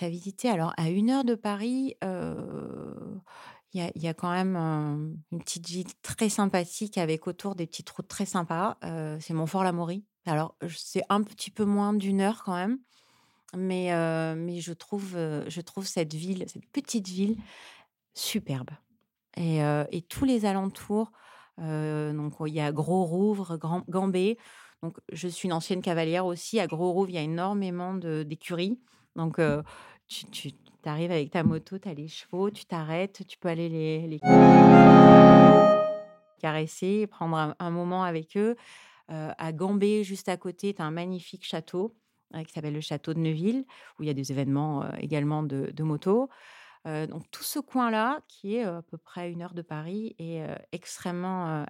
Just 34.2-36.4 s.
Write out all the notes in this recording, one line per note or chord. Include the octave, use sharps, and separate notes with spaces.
C#3 F3 G#3 C4 F#5
G#5
F#5
G#5
F5
D#5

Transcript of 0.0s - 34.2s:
à visiter. Alors, à une heure de Paris, il y a, quand même une petite ville très sympathique avec autour des petites routes très sympas. Euh, c'est Montfort-l'Amaury. Alors, c'est un petit peu moins d'une heure quand même. Mais, mais je, trouve, je trouve cette ville, cette petite ville, superbe. Et, et tous les alentours, donc il y a Gros-Rouvre, Gambé. Donc je suis une ancienne cavalière aussi. À Gros-Rouvre, il y a énormément d'écuries. Donc tu arrives avec ta moto, tu as les chevaux, tu t'arrêtes, tu peux aller les, les